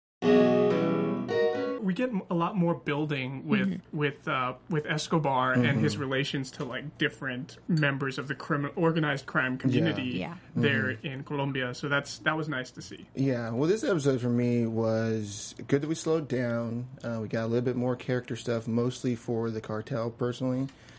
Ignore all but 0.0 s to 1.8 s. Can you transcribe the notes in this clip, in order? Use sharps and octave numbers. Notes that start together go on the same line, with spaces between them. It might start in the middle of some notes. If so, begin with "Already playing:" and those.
B1 E2 G#3 F#4 G#4 D#5
E3 G3 C#4
F#4 A#4 D#5
C#4 B4